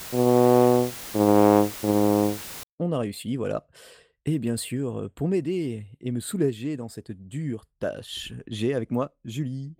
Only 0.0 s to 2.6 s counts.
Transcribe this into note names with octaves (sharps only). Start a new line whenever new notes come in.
B2
G#2
G#2